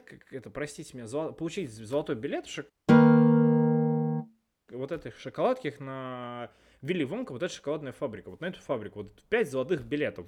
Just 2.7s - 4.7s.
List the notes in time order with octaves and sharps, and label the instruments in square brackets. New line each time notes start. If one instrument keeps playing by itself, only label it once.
[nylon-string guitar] D#3 A#3 A#4 B4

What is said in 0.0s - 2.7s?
как это, простите меня, золо, получить золотой билет шок,